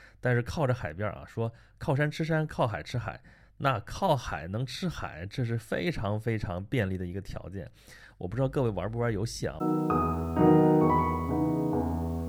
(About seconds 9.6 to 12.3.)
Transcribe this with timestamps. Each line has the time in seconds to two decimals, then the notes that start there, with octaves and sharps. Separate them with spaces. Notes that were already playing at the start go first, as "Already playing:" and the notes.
Already playing: D#3 F#3 B3 D#4 E6
9.90 E2 D#6
10.36 D#3 F#3 B3 D#4
10.81 E2 C#6
10.90 B5
10.98 C#6
11.27 C#3 E3 B3 D#4
11.73 E2